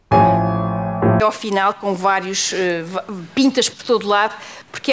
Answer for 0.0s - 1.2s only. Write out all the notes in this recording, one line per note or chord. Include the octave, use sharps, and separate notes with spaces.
A1 A2 F3 G#5
A2 F3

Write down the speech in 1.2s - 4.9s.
ao final com vários uh, pintas por todo lado, porque